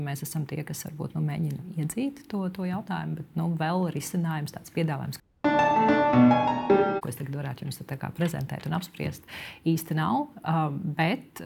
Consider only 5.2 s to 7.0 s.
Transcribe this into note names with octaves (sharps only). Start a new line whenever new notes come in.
D4
A5
A3
D4
B2
G#5
A#5
G3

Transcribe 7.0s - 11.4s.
ko es tagad varētu jums prezentēt un apspriest, īsti nav. Uh, bet